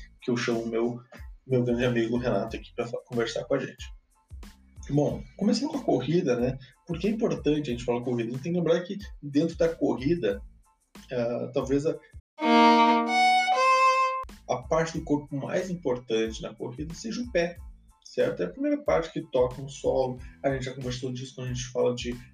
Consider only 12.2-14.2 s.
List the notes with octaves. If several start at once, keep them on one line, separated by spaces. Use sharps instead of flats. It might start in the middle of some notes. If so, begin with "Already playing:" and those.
A#3 D#4
F#5
C5